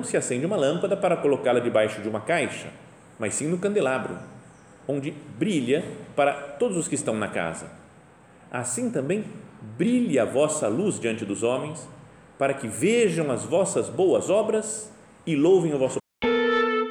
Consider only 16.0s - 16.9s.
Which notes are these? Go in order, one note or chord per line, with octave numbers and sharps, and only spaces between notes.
B3 A4 A#4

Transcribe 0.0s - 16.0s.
se acende uma lâmpada para colocá-la debaixo de uma caixa, mas sim no candelabro, onde brilha para todos os que estão na casa. Assim também brilhe a vossa luz diante dos homens, para que vejam as vossas boas obras e louvem o vosso